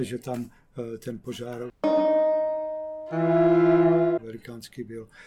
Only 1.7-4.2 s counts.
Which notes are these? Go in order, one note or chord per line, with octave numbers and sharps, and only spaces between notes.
D#4
E3 F4 E5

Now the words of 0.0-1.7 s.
že tam eh, ten požár